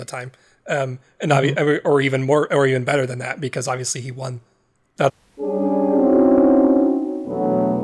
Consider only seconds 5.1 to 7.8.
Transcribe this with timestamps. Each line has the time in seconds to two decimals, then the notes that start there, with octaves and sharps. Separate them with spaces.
5.40 G3 C#4 D4 G#4
5.93 C4 C#4 D#4 E4 F#4
7.26 E2 B2 F#3 A3 B3 D4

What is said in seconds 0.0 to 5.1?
the time, um, and obvi- or even more, or even better than that, because obviously he won that